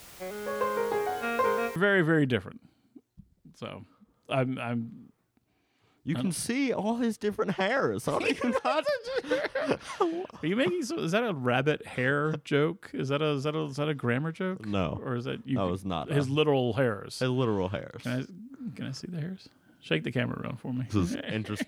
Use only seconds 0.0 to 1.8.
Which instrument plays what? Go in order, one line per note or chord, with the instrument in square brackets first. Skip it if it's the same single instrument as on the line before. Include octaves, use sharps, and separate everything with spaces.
[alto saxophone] F#3
G#3
[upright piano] C#5
C5
A#4
G#4
F#5
[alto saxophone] A#3
[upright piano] C5
[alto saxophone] G#3 [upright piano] A#4
[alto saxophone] A#3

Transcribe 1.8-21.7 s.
very very different. So I'm I'm You can see all his different hairs. Do you not? Are you making so? Is that a rabbit hair joke? Is that a is that a is that a grammar joke? No. or is that you? That was not his a- literal hairs. His literal hairs. Can I, can I see the hairs? Shake the camera around for me. This is interest.